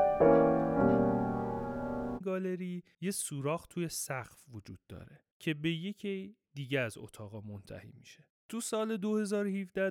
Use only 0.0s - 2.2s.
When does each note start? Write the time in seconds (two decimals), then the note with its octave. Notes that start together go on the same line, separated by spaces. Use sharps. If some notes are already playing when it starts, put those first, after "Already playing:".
Already playing: D5 F#5 G5
0.20 E3 A#3 C#4 A#4 C#5
0.76 B2 G3 A#3 C#4